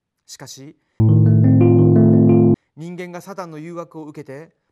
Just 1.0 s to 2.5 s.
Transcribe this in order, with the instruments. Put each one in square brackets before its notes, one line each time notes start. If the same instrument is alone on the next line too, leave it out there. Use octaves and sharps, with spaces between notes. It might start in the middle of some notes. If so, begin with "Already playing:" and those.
Already playing: [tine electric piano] A2
D#3
A3
C4
F4
D#3
A3
C4
F4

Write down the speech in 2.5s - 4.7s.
人間がサタンの誘惑を受けて